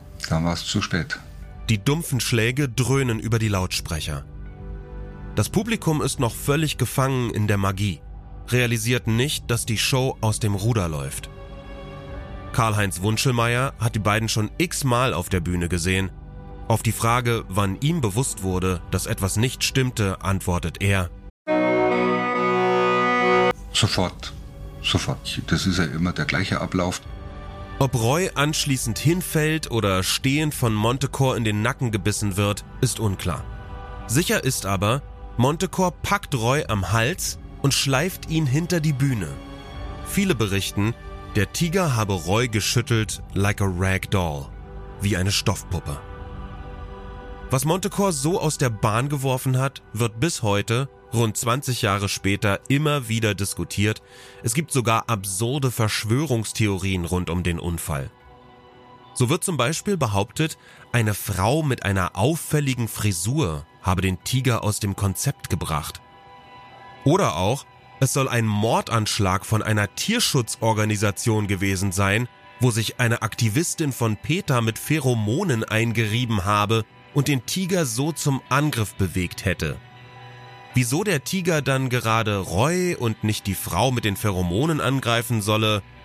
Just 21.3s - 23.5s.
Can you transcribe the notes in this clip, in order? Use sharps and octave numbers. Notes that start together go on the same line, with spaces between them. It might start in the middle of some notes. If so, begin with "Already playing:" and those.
B2 F#3 D#4
B3
B2 F#3 B3
B2 F#3